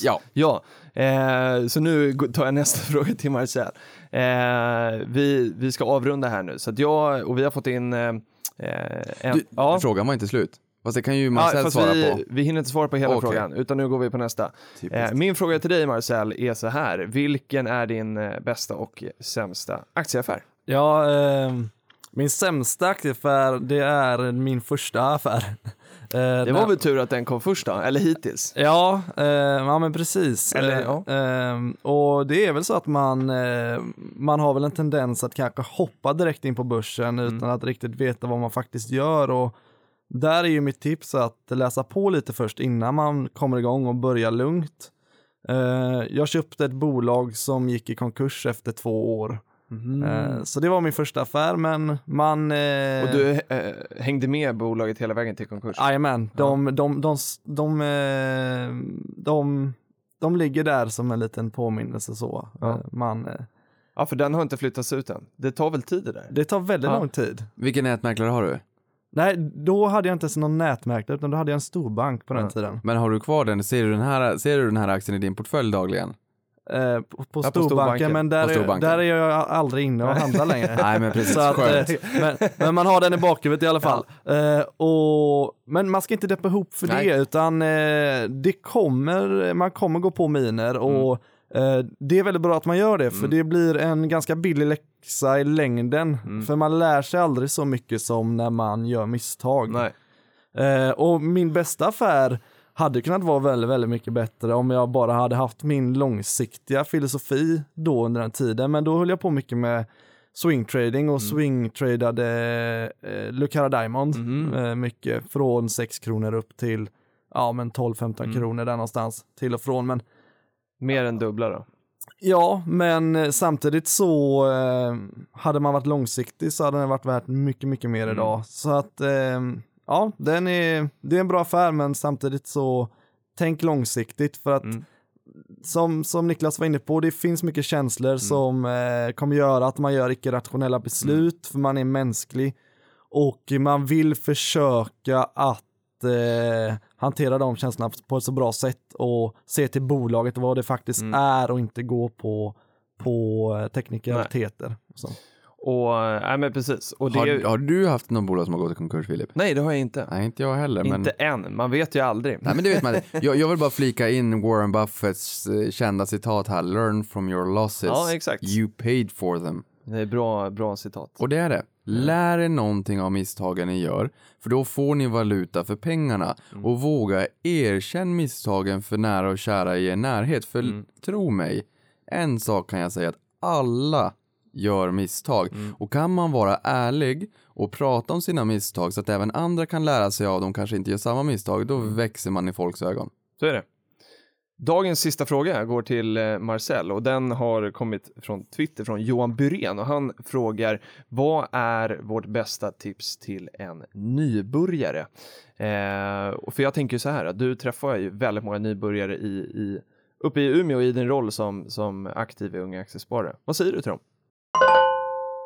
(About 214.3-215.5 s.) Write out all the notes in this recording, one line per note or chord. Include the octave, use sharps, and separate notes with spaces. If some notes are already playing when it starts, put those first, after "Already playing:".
C6
C5
A5
C5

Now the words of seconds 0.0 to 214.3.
Ja. ja. Eh, så nu tar jag nästa fråga till Marcel. Eh, vi, vi ska avrunda här nu. Så jag, och vi har fått in eh, en... du, ja. Frågan var inte slut. Fast det kan ju Ja, Marcel fast svara vi, på. vi hinner inte svara på hela Okej. frågan, utan nu går vi på nästa. Typiskt. Eh, min fråga till dig Marcel är så här. Vilken är din eh, bästa och sämsta aktieaffär? Ja, eh, min sämsta aktiefär, det är min första affär. Eh, Det var väl tur att den kom först då, eller hittills? Ja, eh, ja men precis. Eller, Eh, ja. eh, och det är väl så att man, eh, man har väl en tendens att kanske hoppa direkt in på börsen Mm. utan att riktigt veta vad man faktiskt gör. Och där är ju mitt tips att läsa på lite först innan man kommer igång och börjar lugnt. Eh, jag köpte ett bolag som gick i konkurs efter två år. Eh, så det var min första affär, men man... eh, Och du hängde med bolaget hela vägen till konkurs? Jajamän, de, de, de, de, de, de ligger där som en liten påminnelse så. Ja. Man, Ja, för den har inte flyttats ut än. Det tar väl tid det där? det tar väldigt Ja. lång tid. Vilken nätmäklare har du? Nej, då hade jag inte ens någon nätmäklare utan då hade jag en storbank på den Ja. tiden. Men har du kvar den? Ser du den här, ser du den här aktien i din portfölj dagligen? Eh, på, på, på storbanken, storbanken. men där, På är, där är jag aldrig inne och handlar längre. Nej, men precis. Att, eh, men, men man har den i bakhuvudet i alla fall. Eh, och, men man ska inte deppa ihop för Nej. det, utan eh, det kommer, man kommer gå på miner och eh, det är väldigt bra att man gör det, för det blir en ganska billig läxa i längden. För man lär sig aldrig så mycket som när man gör misstag. Eh, och min bästa affär hade kunnat vara väldigt, väldigt mycket bättre om jag bara hade haft min långsiktiga filosofi då under den tiden. Men då höll jag på mycket med swing trading och swing-tradade eh, Lucara Diamond eh, mycket från 6 kronor upp till ja, men 12-15 kronor där någonstans till och från. Men Mer än dubbla då? Ja, men samtidigt så eh, hade man varit långsiktig så hade den varit värt mycket, mycket mer idag. Så att eh, ja, den är, det är en bra affär, men samtidigt så tänk långsiktigt för att Mm. som, som Niklas var inne på, det finns mycket känslor som eh, kommer göra att man gör icke-rationella beslut, för man är mänsklig. Och man vill försöka att eh, hantera de känslorna på ett så bra sätt och se till bolaget vad det faktiskt är och inte gå på, på teknikaliteter. Så. Och, eh, nej men precis. Och det, Har, har du haft någon bolag som har gått i konkurs, Filip? Nej, det har jag inte. Nej, inte jag heller. Men... Inte än, man vet ju aldrig. Nej men det vet man jag, jag vill bara flika in Warren Buffetts eh, kända citat här. Learn from your losses. Ja, exakt. You paid for them. Det är bra, bra citat. Och det är det. Lär er någonting av misstagen ni gör, för då får ni valuta för pengarna. Och våga erkänn misstagen för nära och kära i er närhet. För tro mig, en sak kan jag säga att alla gör misstag. Och kan man vara ärlig och prata om sina misstag så att även andra kan lära sig av dem, kanske inte gör samma misstag, då växer man i folks ögon. Så är det. Dagens sista fråga går till eh, Marcel och den har kommit från Twitter från Johan Byrén och han frågar vad är vårt bästa tips till en nybörjare? Eh, och för jag tänker så här att du träffar ju väldigt många nybörjare i, i, uppe i Umeå i din roll som, som aktiv i Unga Aktiesparare. Vad säger du till dem?